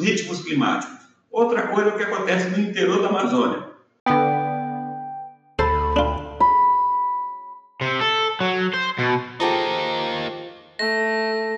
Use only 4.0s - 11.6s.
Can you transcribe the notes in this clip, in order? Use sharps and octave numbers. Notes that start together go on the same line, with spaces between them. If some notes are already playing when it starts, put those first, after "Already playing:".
D3 B3 G5
D2 A4 C5 B5
D4 F4
B5
C3
A4
F#3
C5
B2
F3 G#3 A#3 D#4 G4 A4 A#5 D6
A3 A#6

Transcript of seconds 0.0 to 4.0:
ritmos climáticos. Outra coisa é o que acontece no interior da Amazônia,